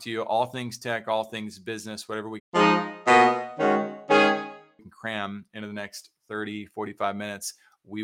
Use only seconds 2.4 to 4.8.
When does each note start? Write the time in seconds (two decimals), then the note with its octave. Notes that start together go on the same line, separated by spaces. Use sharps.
2.55 F3 G#3 D#4
3.06 B2 A#3 F4 B4 D#5
3.58 D#3 G#3 C#4 F#4
4.10 D#3 G#3 C#4 G#4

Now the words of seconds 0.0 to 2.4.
to you. All things tech, all things business, whatever we